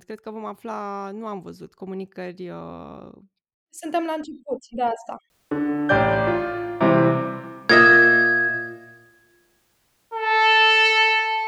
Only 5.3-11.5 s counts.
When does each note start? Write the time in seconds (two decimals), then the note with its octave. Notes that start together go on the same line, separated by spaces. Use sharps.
5.51 D3
5.89 A1 G4 D5 G6
6.27 F4
6.80 C3 E3 G3 C4
7.69 A#2 D#5 E5 G#6
10.14 A4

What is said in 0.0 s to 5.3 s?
Cred că vom afla, nu am văzut comunicări. Suntem la început de asta.